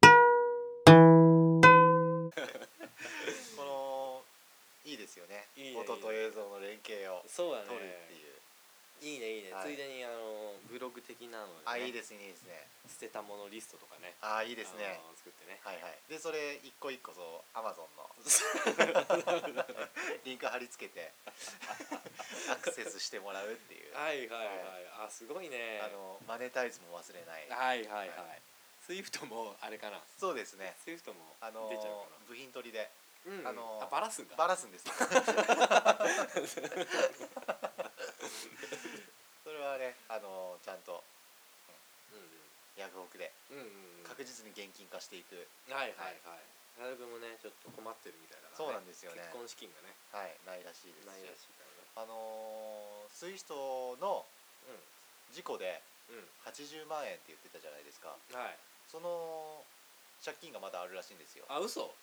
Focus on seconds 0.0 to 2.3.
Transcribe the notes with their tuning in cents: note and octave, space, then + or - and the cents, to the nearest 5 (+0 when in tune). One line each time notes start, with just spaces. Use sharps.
B4 -45
E3 -10
B4 +45